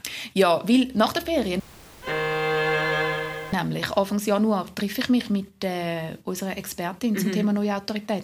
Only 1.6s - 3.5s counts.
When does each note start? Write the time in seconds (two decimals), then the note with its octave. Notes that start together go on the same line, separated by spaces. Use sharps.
2.03 D#3 C5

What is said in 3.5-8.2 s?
nämlich, Anfang Januar, treffe ich mich mit äh, unserer Expertin zum Thema neue Autorität.